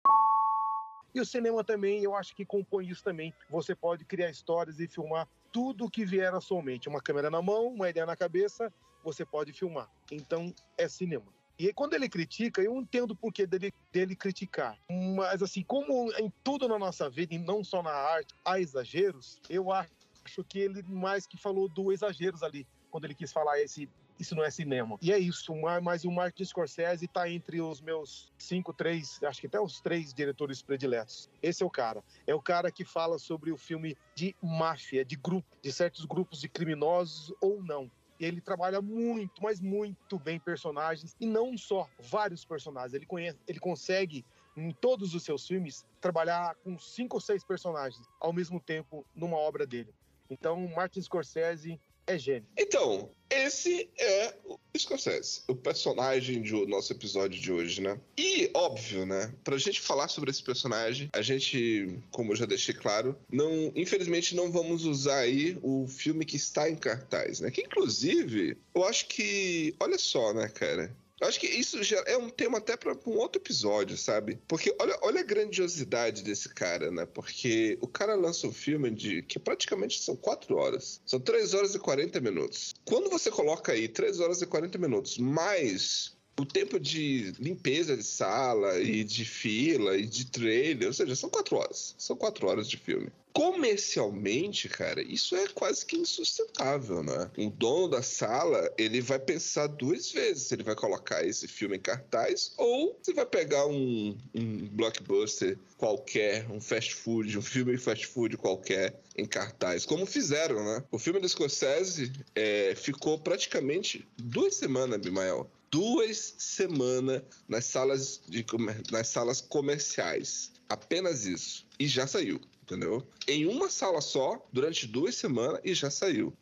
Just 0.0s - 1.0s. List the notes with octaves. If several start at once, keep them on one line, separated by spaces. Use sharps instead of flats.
A5 C#6